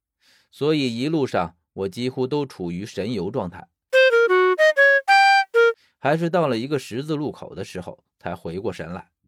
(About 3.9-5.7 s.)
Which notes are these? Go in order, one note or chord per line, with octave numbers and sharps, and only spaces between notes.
C5
A#4
F#4
D#5
C#5
G5
A#4